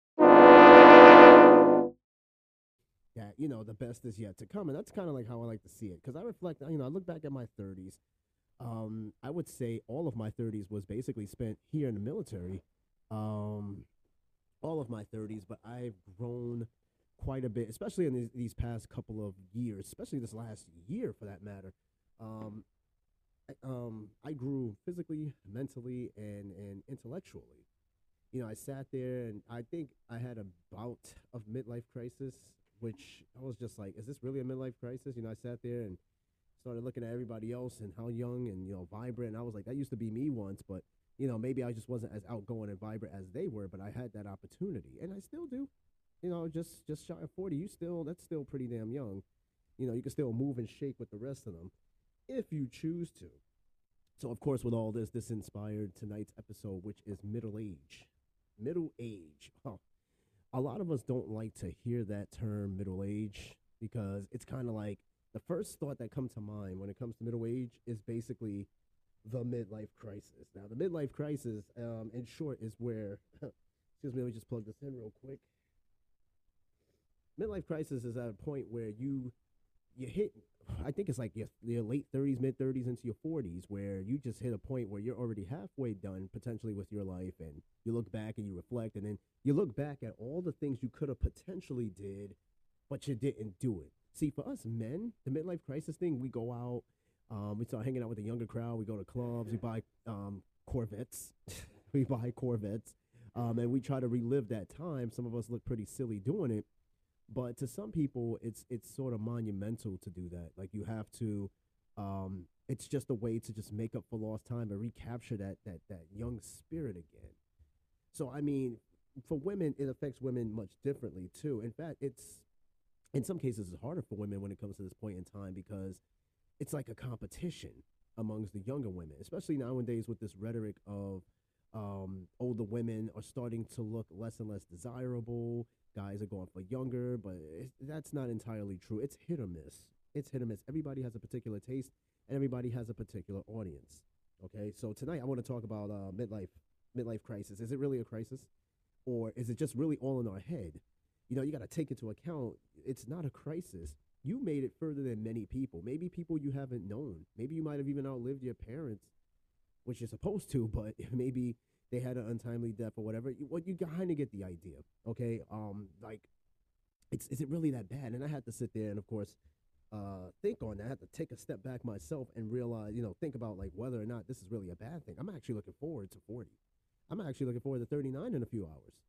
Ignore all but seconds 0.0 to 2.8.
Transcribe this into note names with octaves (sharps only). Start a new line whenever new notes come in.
G#1 B3 D4 D#4 F4 B4